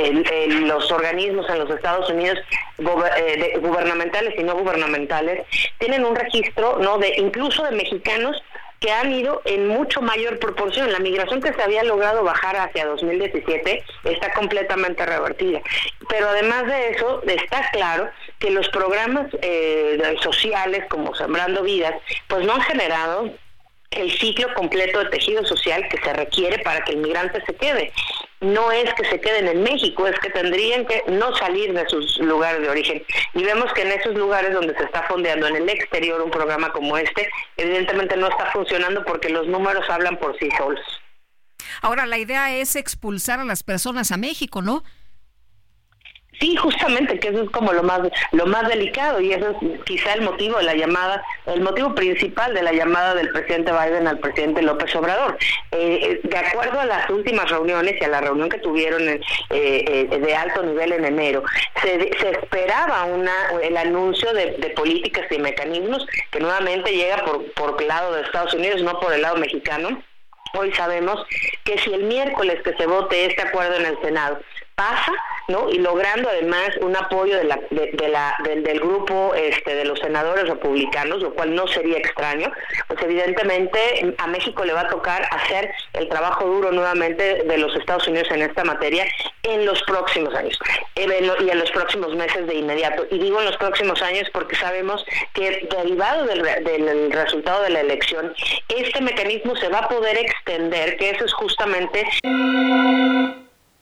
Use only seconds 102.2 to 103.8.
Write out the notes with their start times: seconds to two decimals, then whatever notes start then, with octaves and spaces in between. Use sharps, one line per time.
102.24 C4 B4 F5 F#5